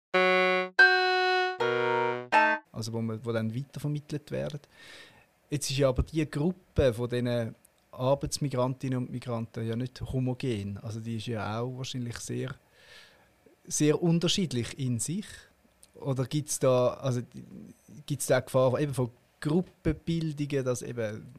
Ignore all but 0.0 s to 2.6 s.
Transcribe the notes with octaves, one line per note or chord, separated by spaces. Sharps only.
F#3
F#4 G6
B2 A#4
A3 D#4 A5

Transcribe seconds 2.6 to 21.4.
also wo, man, wo dann weitervermittelt werden. Jetzt ist ja aber die Gruppe von diesen Arbeitsmigrantinnen und Migranten ja nicht homogen. Also die ist ja auch wahrscheinlich sehr, sehr unterschiedlich in sich. Oder gibt es da, also, gibt's da Gefahr eben von Gruppenbildungen, dass eben